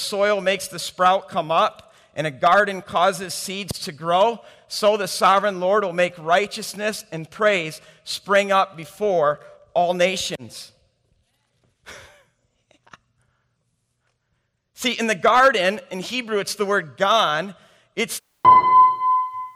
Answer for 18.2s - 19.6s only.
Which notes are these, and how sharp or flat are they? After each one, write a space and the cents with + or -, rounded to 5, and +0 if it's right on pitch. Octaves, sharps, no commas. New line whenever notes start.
B5 +45